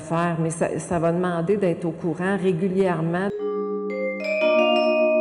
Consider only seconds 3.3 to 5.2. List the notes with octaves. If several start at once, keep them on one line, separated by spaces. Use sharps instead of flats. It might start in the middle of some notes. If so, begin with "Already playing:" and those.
Already playing: G#4
G3 D4 F4
C5
D#5
D5
A#3 D4 F4 D#5
F5
D#5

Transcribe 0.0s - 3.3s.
faire. Mais ça, ça va demander d'être au courant régulièrement